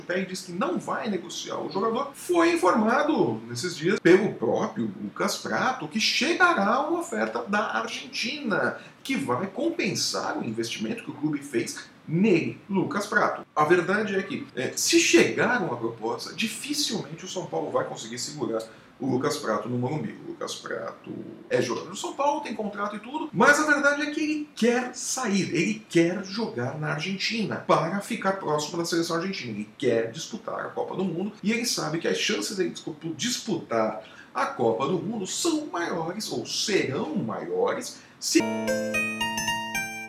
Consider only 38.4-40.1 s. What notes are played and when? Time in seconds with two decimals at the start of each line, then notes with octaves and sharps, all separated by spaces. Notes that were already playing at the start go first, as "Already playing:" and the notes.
Already playing: A2 A3 D4 A#4
38.68 C5
38.94 D#5
39.21 A#5
39.38 A5
39.48 A#5
39.75 G5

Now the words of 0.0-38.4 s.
o pé e diz que não vai negociar. O jogador foi informado nesses dias pelo próprio Lucas Prato que chegará uma oferta da Argentina que vai compensar o investimento que o clube fez nele, Lucas Prato. A verdade é que, é, se chegar uma proposta, dificilmente o São Paulo vai conseguir segurar o Lucas Prato no Morumbi. O Lucas Prato é jogador do São Paulo, tem contrato e tudo, mas a verdade é que ele quer sair, ele quer jogar na Argentina para ficar próximo da seleção argentina. Ele quer disputar a Copa do Mundo e ele sabe que as chances de disputar a Copa do Mundo são maiores ou serão maiores se